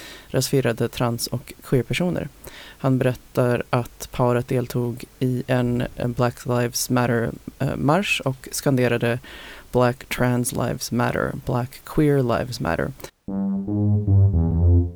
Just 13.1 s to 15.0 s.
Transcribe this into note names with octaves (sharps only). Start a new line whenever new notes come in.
G2
G#2
G2
E2
E2
F2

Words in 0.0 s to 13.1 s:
rasifierade trans och queerpersoner. Han berättar att paret deltog i en Black Lives Matter-marsch eh, och skanderade Black Trans Lives Matter, Black Queer Lives Matter